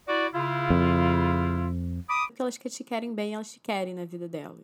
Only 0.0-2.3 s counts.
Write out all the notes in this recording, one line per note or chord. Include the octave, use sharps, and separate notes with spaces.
E4 F#4 D5
C#3 E4 F4
F2
B5 D6 D#6